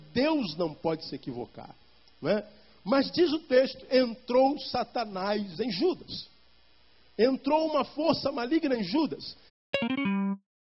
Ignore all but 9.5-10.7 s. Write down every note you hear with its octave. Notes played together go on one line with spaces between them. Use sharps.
C#5
A#3
C4
C#4
G3